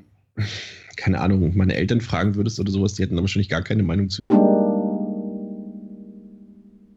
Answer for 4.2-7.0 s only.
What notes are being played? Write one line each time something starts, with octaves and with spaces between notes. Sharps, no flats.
G3 G#3 A#3 D4 D#4 G4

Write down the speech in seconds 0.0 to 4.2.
keine Ahnung, meine Eltern fragen würdest oder sowas, die hätten wahrscheinlich gar keine Meinung zu,